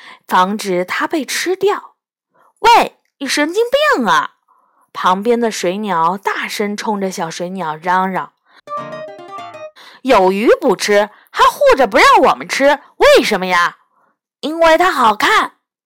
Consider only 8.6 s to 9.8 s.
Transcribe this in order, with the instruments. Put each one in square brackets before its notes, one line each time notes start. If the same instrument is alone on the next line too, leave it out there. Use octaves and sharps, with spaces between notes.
[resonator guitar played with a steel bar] D5
D3 F3 A#3 D#5
D#5
G4
F4
G4
A2 A3 F5
D#5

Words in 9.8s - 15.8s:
有鱼不吃，还护着不让我们吃，为什么呀？因为它好看。